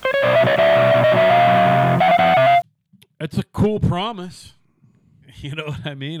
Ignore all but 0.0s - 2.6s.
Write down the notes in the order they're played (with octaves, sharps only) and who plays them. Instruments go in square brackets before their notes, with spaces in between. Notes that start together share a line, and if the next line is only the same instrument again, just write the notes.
[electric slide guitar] C5
C#5
B2 C5 D5
E5
F#3
C#5 D#5
F#3 D5 E5
B2
B2
D#5
F#3 E5
B2 D#5 F5
F#3
C3
F3
F3 E5 F#5
F5
F3 E5 F#5
C3 E5
F5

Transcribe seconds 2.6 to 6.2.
it's a cool promise. You know what I mean?